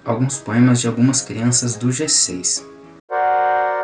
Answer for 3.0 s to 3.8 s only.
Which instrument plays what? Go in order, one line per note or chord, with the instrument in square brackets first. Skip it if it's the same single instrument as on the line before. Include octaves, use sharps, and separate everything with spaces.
[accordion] F#4 A#4 C5 D5 F#5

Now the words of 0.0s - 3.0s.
alguns poemas de algumas crianças do G6.